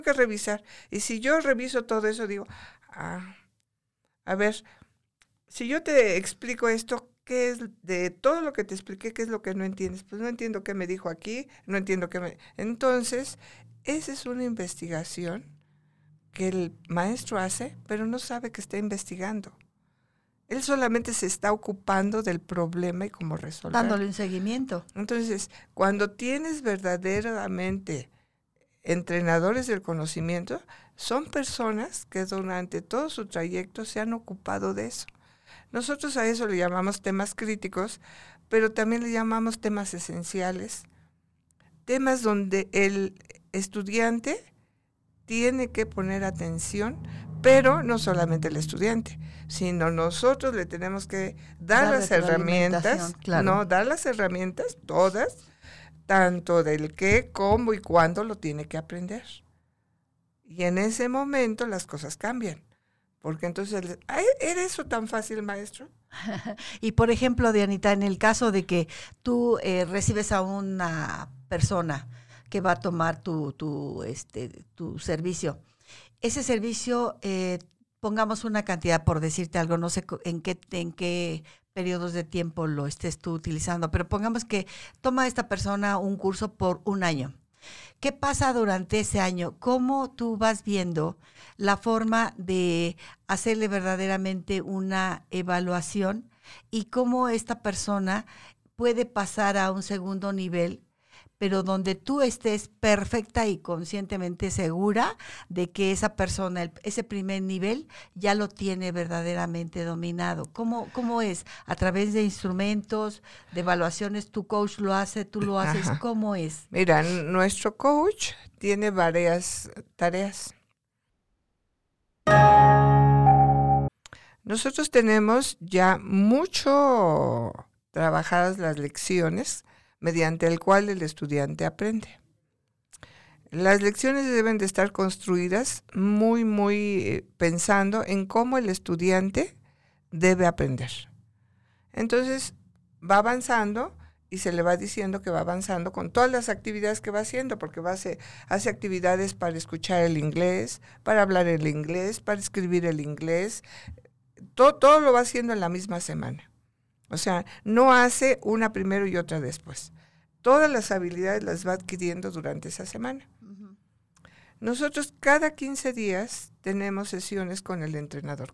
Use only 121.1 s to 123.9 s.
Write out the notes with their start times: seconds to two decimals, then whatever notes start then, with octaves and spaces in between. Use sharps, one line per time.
122.27 C#2 D#5 G#5
123.26 G5